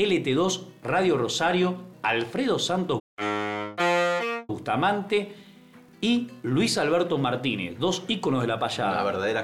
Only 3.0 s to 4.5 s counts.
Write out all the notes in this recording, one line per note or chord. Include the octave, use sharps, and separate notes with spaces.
G#2
F3
A#3